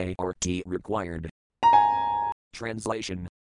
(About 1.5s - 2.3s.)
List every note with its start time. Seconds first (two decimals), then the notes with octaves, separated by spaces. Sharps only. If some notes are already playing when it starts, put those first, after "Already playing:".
1.63 A#5
1.73 G#5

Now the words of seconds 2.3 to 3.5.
Translation